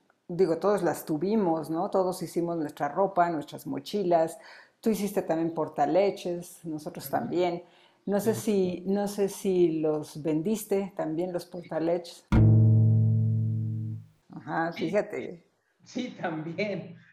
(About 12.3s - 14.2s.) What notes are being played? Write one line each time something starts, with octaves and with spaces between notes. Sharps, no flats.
A2 D#3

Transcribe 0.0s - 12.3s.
digo, todos las tuvimos, ¿no? Todos hicimos nuestra ropa, nuestras mochilas, tú hiciste también portaleches, nosotros también. No sé si, no sé si los vendiste también los portaleches.